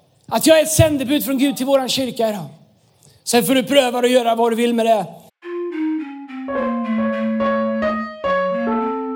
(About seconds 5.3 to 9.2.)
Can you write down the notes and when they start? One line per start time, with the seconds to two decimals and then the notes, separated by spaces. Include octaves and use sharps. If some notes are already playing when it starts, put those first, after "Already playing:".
5.43 F4
5.71 D#4
5.99 C#4
6.28 C4
6.48 C#5
6.55 A#3 C5
6.84 A3
6.98 C#5
7.12 A3
7.40 C#5
7.82 D#5
8.24 F#3 C#5
8.52 A#3
8.67 A4
8.80 C4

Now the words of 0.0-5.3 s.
att jag är ett sändebud från Gud till våran kyrka idag. Sen får du pröva att göra vad du vill med det.